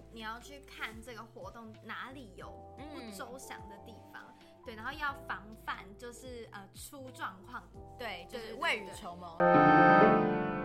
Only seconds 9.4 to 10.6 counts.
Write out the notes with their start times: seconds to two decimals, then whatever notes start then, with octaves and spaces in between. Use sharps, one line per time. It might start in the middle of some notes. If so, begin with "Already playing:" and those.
Already playing: F3 D#4 A4 D#5 G5
9.54 D3
9.66 D#3
9.77 F3
9.88 G3
10.01 A3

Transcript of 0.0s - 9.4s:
你要去看这个活动哪里有不周详的地方。嗯对，然后要防范，就是呃出状况，对，就是未雨绸缪。